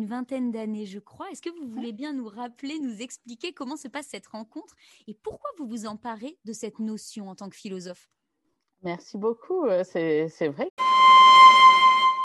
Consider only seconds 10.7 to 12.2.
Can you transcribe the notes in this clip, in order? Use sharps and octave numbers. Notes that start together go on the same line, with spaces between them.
C6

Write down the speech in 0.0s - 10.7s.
vingtaine d'années, je crois. Est-ce que vous voulez bien nous rappeler, nous expliquer comment se passe cette rencontre et pourquoi vous vous emparez de cette notion en tant que philosophe? Merci beaucoup. Euh, c'est vrai